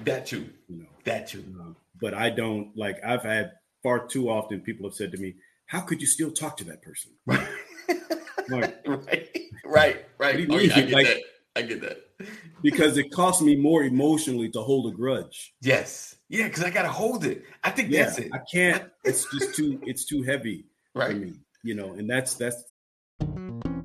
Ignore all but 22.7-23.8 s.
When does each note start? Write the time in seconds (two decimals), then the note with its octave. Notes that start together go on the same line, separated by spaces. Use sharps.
23.20 A#1 F#2 D3 D#3
23.36 F#3
23.49 A#2
23.65 E1 E3 C4 C#4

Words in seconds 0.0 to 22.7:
That too. You know, That too. Um, but I don't like. I've had far too often people have said to me, "How could you still talk to that person?" Right. Like, right. Right. Right. Oh, yeah, I get Like- that. I get that. because it costs me more emotionally to hold a grudge. Yes. Yeah, because I gotta hold it. I think Yeah, that's it. I can't. It's just too. It's too heavy for Right. me. You know, and that's that's.